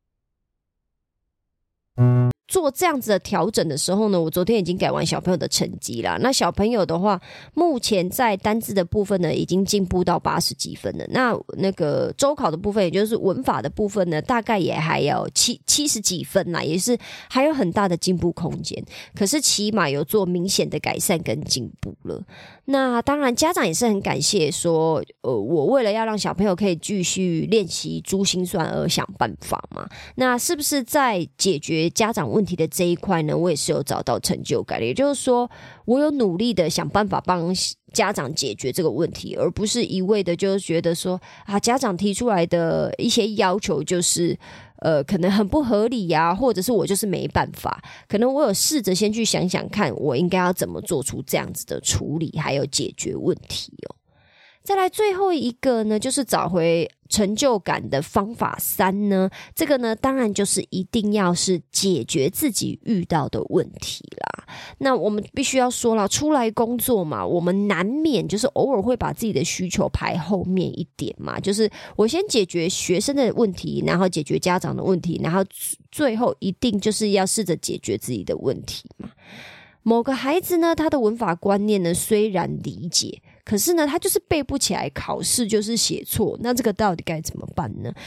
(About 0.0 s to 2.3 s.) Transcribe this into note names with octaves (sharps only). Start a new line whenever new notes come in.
B2